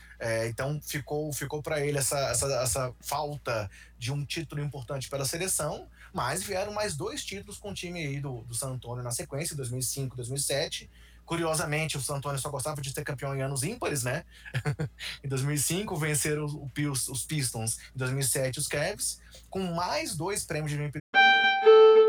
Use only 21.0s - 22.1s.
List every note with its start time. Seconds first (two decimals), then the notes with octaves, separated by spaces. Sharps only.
21.15 G5
21.63 A4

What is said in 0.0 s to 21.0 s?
É, então ficou, ficou para ele essa, essa, essa falta de um título importante pela seleção. Mas vieram mais dois títulos com o time aí do, do San Antonio na sequência, 2005 2007. Curiosamente, o San Antonio só gostava de ter campeão em anos ímpares, né? em 2005 venceram os, Pistons, em 2007 os Cavs, com mais dois prêmios de MVP